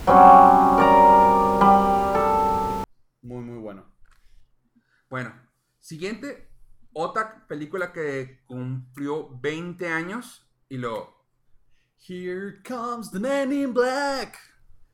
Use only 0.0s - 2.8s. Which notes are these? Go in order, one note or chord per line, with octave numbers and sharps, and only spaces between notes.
F#3 G3 C4 C#4
A#4 D5 A#5
G3
A4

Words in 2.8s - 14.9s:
Muy, muy bueno. Bueno, siguiente, otra película que cumplió 20 años y lo... Here comes the man in black.